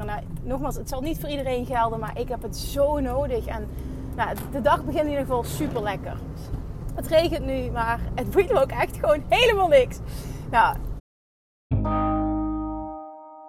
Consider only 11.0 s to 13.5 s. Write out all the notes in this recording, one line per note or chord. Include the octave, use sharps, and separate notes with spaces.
G#1 G#2
D#4 G5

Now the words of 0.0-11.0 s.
Nou, nogmaals, het zal niet voor iedereen gelden, maar ik heb het zo nodig. En nou, de dag begint in ieder geval super lekker. Het regent nu, maar het boeit me ook echt gewoon helemaal niks. Nou,